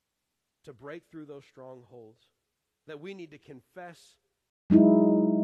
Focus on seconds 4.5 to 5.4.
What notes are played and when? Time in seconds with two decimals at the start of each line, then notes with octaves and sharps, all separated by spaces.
4.70 F#3 G#3 D#4 E4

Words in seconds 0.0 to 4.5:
to break through those strongholds. That we need to confess